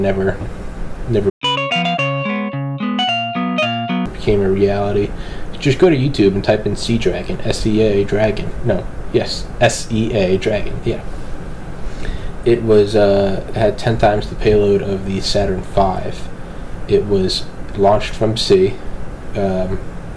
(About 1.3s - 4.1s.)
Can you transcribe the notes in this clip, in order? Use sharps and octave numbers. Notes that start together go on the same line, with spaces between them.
C#3 B4
C#5
F3 B3 F5
F5
C#3 C#5
G#3 B3
C#3
G#3 B3
F#5
A#2 F5
F#3 B3
D#5
A#2 F5
F#3 B3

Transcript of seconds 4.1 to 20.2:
became a reality. Just go to YouTube and type in Sea Dragon, S E A Dragon. No, yes, S E A Dragon. Yeah. It was uh, had ten times the payload of the Saturn V. It was launched from sea. Um,